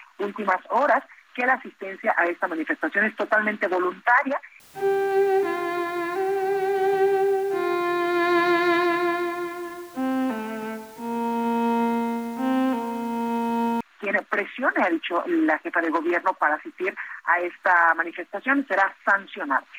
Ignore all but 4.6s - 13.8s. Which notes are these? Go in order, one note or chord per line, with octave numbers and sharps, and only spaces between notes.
G4
F4
G4
F4
C4
A3
A#3
C4
A#3